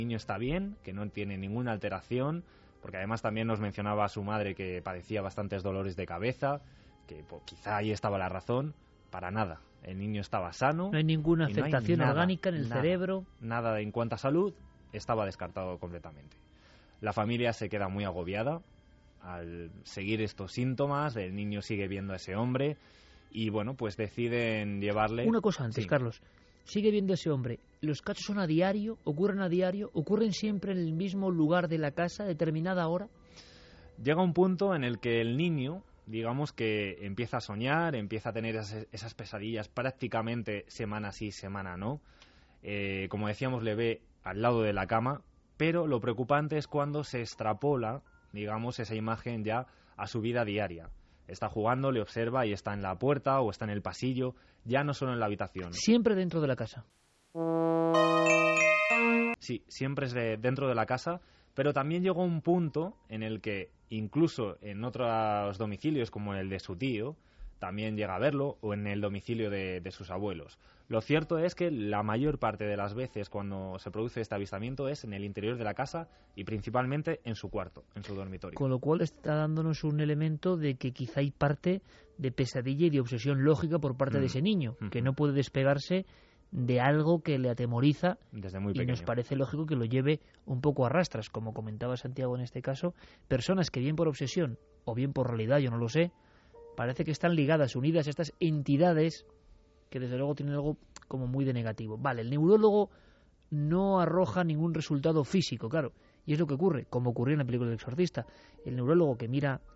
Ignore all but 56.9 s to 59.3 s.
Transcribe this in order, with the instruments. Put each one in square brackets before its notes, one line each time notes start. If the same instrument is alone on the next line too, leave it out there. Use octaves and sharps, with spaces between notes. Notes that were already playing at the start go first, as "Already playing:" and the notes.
[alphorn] E3
[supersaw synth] D#5 [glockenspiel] C6
[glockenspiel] D7 E7
C7 D#7
[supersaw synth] A#3 [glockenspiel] E7